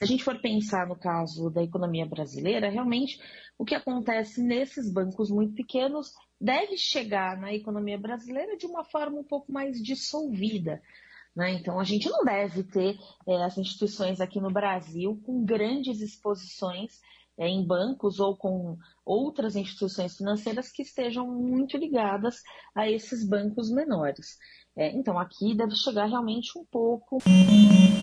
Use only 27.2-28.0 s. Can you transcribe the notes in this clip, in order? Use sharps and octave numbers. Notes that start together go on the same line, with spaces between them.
F#3
G#3
F#3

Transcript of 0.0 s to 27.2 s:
a gente for pensar no caso da economia brasileira, realmente o que acontece nesses bancos muito pequenos deve chegar na economia brasileira de uma forma um pouco mais dissolvida. Né? Então, a gente não deve ter é, as instituições aqui no Brasil com grandes exposições é, em bancos ou com outras instituições financeiras que estejam muito ligadas a esses bancos menores. É, então, aqui deve chegar realmente um pouco